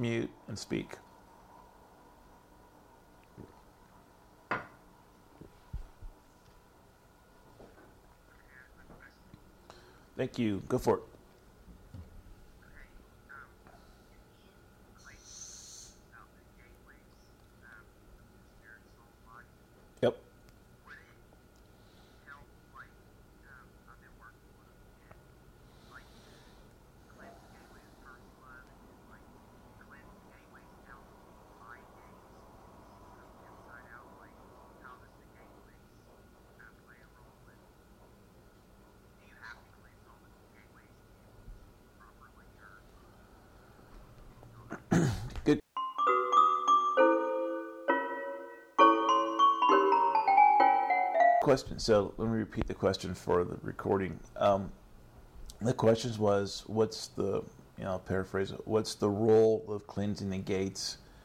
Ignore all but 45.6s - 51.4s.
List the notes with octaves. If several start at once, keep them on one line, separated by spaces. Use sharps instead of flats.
C6
D6
F#4 B4 D#6
D6
D#6
D6
E4 A4 C5
F4 A#4 C#5
E4 A4 C#5 C#6
C6
C#6
B5
D#4 G4 A#4 C#5 C6
A#5
A5
G5
G#5
F4 A#4 C#5 G5
F#5
E5
F5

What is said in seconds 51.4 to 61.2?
question. So let me repeat the question for the recording. Um, the question was, what's the, you know, I'll paraphrase it, what's the role of cleansing the gates